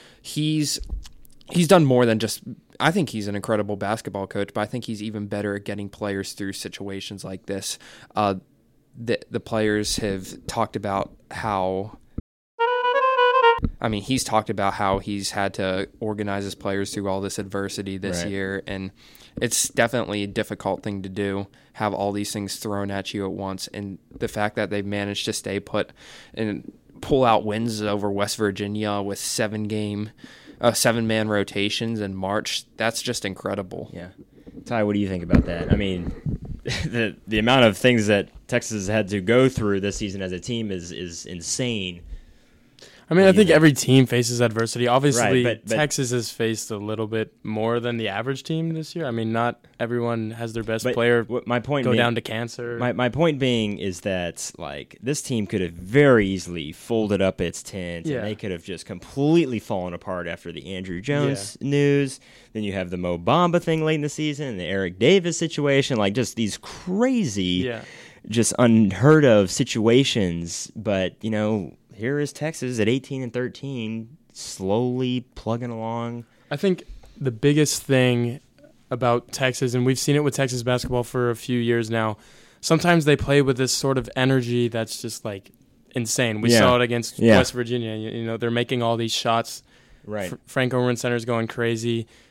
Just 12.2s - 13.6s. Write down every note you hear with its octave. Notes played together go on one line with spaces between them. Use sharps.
A#4
B4
B4
C#5
C5
B4
C5
A#4